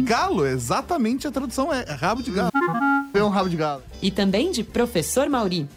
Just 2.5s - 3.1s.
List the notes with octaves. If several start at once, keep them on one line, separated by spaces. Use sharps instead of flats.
C#4
F4
E3
A#3
C#4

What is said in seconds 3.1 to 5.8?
Ver um rabo de galo. E também de Professor Mauri.